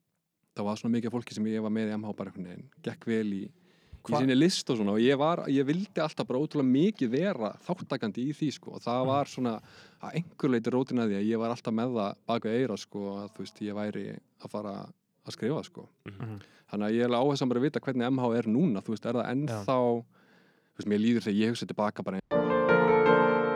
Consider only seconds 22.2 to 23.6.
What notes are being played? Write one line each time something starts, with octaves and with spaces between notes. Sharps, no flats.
D3 F3 A#3 D4 D5
C5
D3 F3 A#3 D4 A#4
A4
D3 F3 A#3 D4 C5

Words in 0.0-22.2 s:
það var svona mikið fólki sem ég var með í MH bara einhvern veginn, gekk vel í í Hva- sinni list og svona. Og ég var, ég vildi alltaf bara ótrúlega mikið vera þáttakandi í því sko. Og það var svona að einhver leiti rótin að því að ég var alltaf með það bak við eira sko að þú veist ég væri að fara að skrifa sko þannig að ég er alveg áhersan bara að vita hvernig MH er núna þú veist er það ennþá þú veist mér líður þegar ég hugsa tilbaka bara